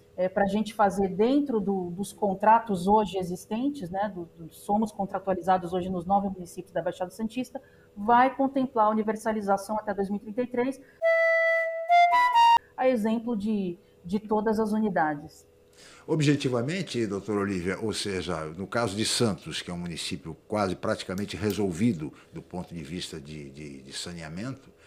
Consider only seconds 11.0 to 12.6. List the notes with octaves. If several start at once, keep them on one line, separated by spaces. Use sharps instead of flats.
E5
F5
B5
A#5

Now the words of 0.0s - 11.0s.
é, para a gente fazer dentro do, dos contratos hoje existentes, né, do, do, somos contratualizados hoje nos nove municípios da Baixada Santista, vai contemplar a universalização até 2033,